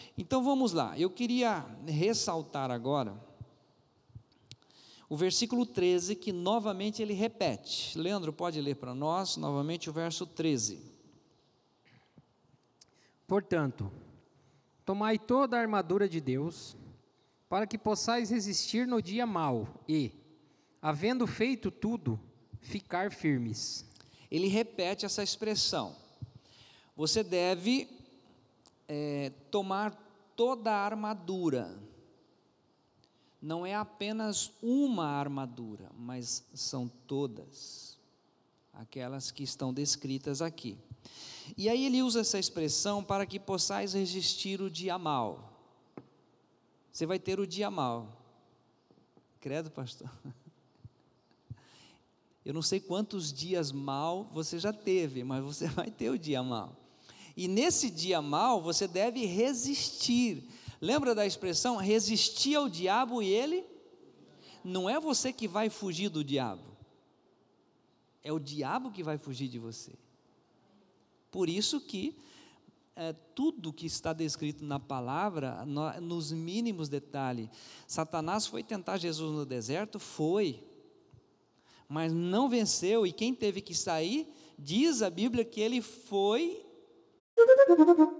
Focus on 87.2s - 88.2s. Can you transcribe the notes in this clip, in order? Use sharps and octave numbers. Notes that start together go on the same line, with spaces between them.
A#4
C5
C#5
F4
D#4
F4
D#4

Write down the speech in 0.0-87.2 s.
Então vamos lá. Eu queria ressaltar agora o versículo 13, que novamente ele repete. Leandro, pode ler para nós novamente o verso 13. Portanto, tomai toda a armadura de Deus, para que possais resistir no dia mau e, havendo feito tudo, ficar firmes. Ele repete essa expressão. Você deve é, tomar toda a armadura não é apenas uma armadura, mas são todas aquelas que estão descritas aqui. E aí ele usa essa expressão para que possais resistir o dia mal. Você vai ter o dia mal. Credo, pastor. Eu não sei quantos dias mal você já teve, mas você vai ter o dia mal. E nesse dia mal você deve resistir Lembra da expressão resistir ao diabo e ele? Não é você que vai fugir do diabo, é o diabo que vai fugir de você. Por isso que é, tudo que está descrito na palavra, no, nos mínimos detalhes, Satanás foi tentar Jesus no deserto? Foi. mas não venceu, e quem teve que sair, diz a Bíblia que ele foi,